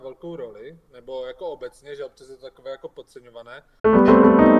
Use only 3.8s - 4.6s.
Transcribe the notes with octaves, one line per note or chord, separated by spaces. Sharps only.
A3
G3 B3
A3 C4
A3 C4
B3 D#4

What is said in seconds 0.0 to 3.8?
velkou roli, nebo jako obecně, že občas je to takové jako podceňované,